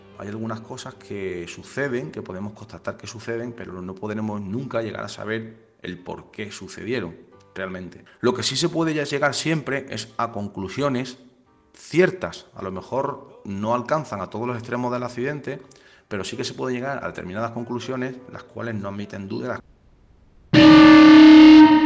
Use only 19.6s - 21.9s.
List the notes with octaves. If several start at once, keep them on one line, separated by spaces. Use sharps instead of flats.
D#4 D5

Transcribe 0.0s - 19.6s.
Hay algunas cosas que suceden, que podemos constatar que suceden, pero no podremos nunca llegar a saber el por qué sucedieron realmente. Lo que sí se puede llegar siempre es a conclusiones ciertas, a lo mejor no alcanzan a todos los extremos del accidente, pero sí que se puede llegar a determinadas conclusiones, las cuales no admiten duda, las